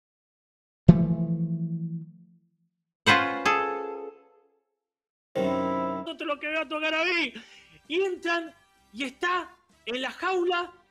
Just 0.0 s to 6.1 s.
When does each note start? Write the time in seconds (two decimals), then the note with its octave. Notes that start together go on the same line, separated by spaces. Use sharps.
0.88 E3 F3 A3
3.06 C#4 F4 B4 C5 F#5
3.45 G#4 A4
5.36 F#2 C3 D#3 E4 C5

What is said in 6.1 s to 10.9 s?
otros, lo que me va a tocar a mí. Y entran, y está en la jaula,